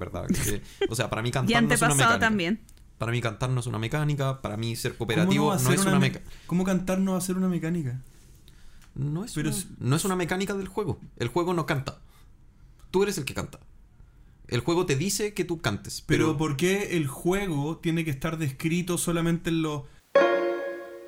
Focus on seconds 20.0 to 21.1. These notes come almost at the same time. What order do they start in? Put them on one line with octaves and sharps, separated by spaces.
C#5 A#4 F4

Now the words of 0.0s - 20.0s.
verdad. que- o sea, para mí cantar Y no es una mecánica. también. Para mí cantar no es una mecánica, para mí ser ¿Cómo cooperativo no, es una me- mecánica. ¿Cómo cantar no va a ser una mecánica? No es, Pero una, es- no es una mecánica del juego. El juego no canta. Tú eres el que canta. El juego te dice que tú cantes. Pero, Pero, ¿por qué el juego tiene que estar descrito solamente en lo.